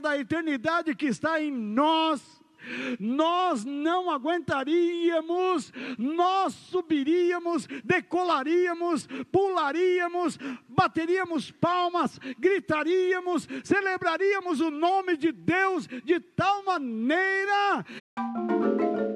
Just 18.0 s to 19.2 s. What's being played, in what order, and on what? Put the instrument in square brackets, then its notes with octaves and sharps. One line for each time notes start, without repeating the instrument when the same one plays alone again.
[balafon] A#3 G5 B5 D6
A3 F4
G#3 D4 E4 F4 A4 F5
A3 C4 G4 G#4 A#4 C#5
E4 G#4 D#5 F5
G#3 A4 C#5